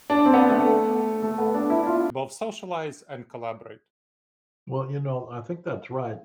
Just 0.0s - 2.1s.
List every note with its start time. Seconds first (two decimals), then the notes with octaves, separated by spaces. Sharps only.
0.10 D4
0.25 C4
0.34 B3
0.49 A3
1.22 A3
1.38 B3
1.54 D4
1.70 E4
1.86 F4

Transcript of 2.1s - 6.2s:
both socialize and collaborate. Well, you know, I think that's right.